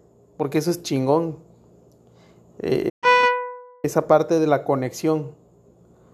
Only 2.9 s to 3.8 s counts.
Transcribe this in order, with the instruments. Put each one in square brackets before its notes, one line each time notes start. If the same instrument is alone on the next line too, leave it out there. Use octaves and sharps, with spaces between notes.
[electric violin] B4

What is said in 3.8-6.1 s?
esa parte de la conexión,